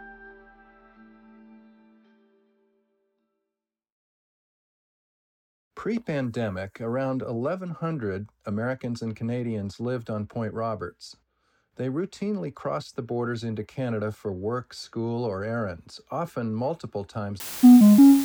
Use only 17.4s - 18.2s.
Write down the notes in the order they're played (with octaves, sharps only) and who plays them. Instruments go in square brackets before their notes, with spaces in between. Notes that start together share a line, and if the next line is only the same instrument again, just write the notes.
[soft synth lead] B3
G#3
C#4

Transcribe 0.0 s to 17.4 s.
Pre pandemic, around 1,100 Americans and Canadians lived on Point Roberts. They routinely crossed the borders into Canada for work, school, or errands, often multiple times